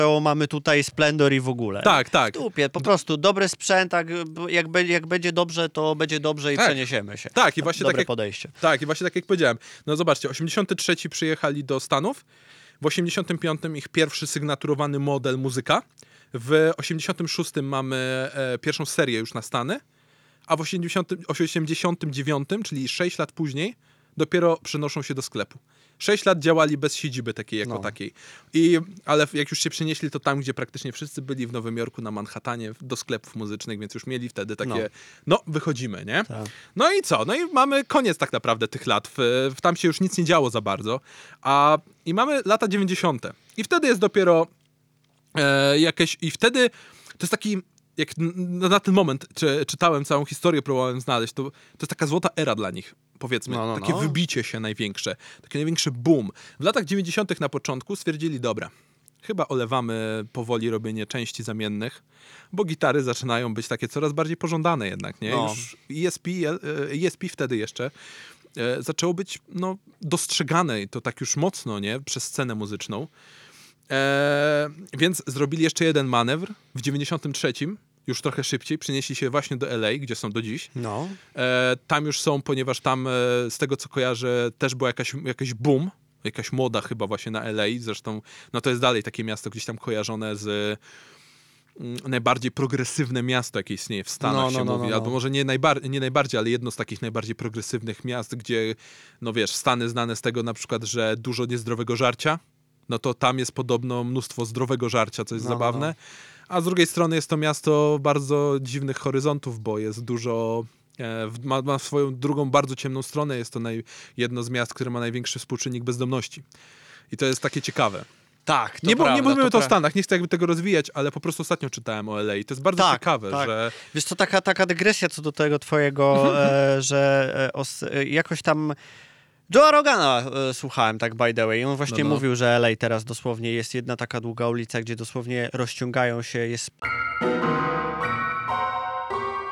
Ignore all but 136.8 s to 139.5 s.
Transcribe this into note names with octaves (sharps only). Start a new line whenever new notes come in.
E6 F6 C7 C#7
F3 B3 D#4 F#4
C#2 D#3 E3 B4 C6 D#6
C#6 E6 F#6 A#6 C#7 D7
C5 F#5 A#5 C6
G4 C#6